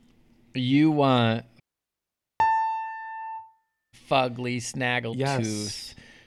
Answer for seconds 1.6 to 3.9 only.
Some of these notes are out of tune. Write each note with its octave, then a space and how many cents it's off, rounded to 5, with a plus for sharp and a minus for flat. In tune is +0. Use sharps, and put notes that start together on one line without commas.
A5 +15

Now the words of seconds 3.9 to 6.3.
fugly, snaggletooth, Yes.